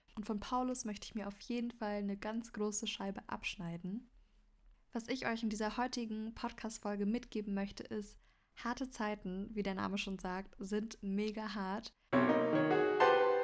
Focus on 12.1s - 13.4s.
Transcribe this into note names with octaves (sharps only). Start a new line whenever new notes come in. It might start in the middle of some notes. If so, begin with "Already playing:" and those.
B1 C3 C#5
A#3 D#4
D#3 C#5
F#4 G#4
G4 B4 C5 F#5 A5 C6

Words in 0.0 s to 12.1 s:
und von Paulus möchte ich mir auf jeden Fall eine ganz große Scheibe abschneiden. Was ich euch in dieser heutigen Podcast-Folge mitgeben möchte, ist, harte Zeiten, wie der Name schon sagt, sind mega hart.